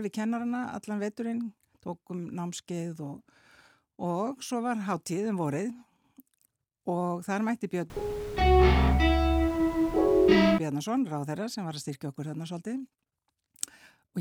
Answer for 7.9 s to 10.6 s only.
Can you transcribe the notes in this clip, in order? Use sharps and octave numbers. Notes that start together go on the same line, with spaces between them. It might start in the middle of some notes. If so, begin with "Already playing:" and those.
G#4
C#2 F#4 F#5 C#7
C3 G3 A4
E4
F#4 G#4 C#5
G3 D#4 E4 E5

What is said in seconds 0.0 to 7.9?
við kennarana allan veturinn, tókum námskeið og, og svo var hátíð um vorið og þar mætti Björn